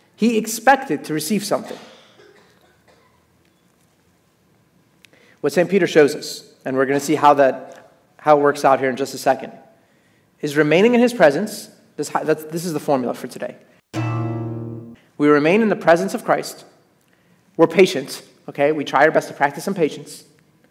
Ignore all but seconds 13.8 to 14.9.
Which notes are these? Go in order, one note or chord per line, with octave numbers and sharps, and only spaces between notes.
D#2 A#2 E4